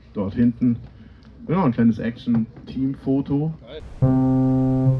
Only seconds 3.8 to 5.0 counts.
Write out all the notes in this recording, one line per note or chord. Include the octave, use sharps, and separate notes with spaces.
C3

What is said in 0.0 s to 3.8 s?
dort hinten genau, ein kleines Action-Team-Foto.